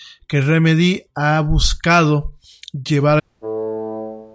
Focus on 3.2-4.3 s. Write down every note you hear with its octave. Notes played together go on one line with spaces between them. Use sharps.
A2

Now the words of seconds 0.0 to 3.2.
que Remedy ha buscado llevar